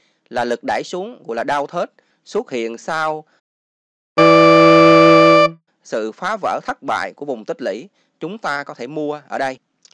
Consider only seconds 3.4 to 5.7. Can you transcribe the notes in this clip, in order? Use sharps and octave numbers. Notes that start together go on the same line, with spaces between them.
E3 D5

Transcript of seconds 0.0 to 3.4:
là lực đẩy xuống gọi là đau thết xuất hiện sau